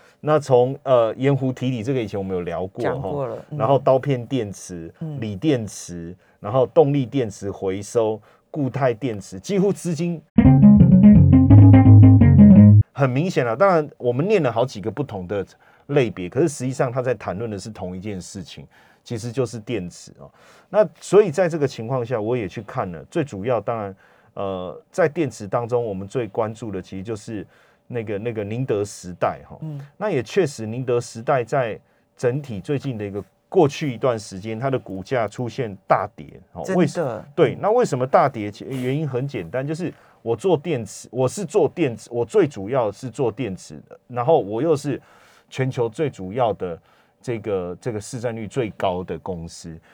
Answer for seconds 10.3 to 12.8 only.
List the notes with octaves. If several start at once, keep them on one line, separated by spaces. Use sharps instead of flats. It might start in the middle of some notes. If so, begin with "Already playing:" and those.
A#3
F2 C#3 C4
G#3
F2 C3 F3
F#3
G#3
F#2 C#3 F3
C4
G#2 C#4
C4
C#4
C4
G#2 C4
C4
F#2 C#3 A#3
G#3
F#3
G#2 G#3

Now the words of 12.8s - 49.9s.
很明显了，当然我们念了好几个不同的类别，可是实际上他在谈论的是同一件事情，其实就是电池哦。那所以在这个情况下，我也去看了，最主要当然呃，在电池当中，我们最关注的其实就是那个那个宁德时代哈。嗯。那也确实，宁德时代在整体最近的一个过去一段时间，它的股价出现大跌哦。为什么？对，那为什么大跌？原因很简单，就是。我做电池，我是做电池，我最主要是做电池的。然后我又是全球最主要的这个这个市占率最高的公司。